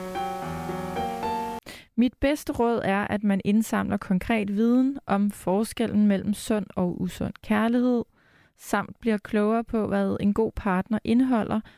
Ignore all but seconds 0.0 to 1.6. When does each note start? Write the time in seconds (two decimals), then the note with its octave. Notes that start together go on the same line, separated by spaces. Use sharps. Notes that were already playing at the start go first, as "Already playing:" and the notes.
Already playing: F#3
0.15 F#3 G5
0.42 E2
0.69 F#3
0.96 A#3 G5
1.23 A#3 A5